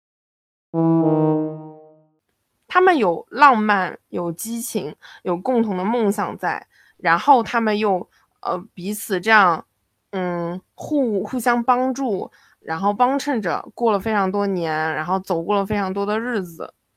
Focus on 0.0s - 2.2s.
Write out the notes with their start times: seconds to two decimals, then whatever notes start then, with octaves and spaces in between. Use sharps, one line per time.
0.74 E3
1.02 D#3